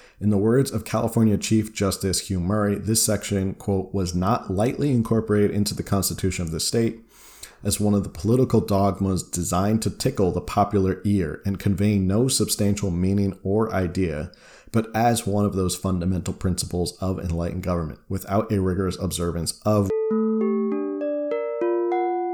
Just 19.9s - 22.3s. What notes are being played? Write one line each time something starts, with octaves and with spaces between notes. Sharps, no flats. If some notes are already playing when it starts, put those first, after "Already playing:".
Already playing: A4
A3
G4
D4
D5
A#4
F4
F#5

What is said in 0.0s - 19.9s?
In the words of California Chief Justice Hugh Murray, this section, quote, was not lightly incorporated into the Constitution of the state as one of the political dogmas designed to tickle the popular ear and convey no substantial meaning or idea, but as one of those fundamental principles of enlightened government, without a rigorous observance of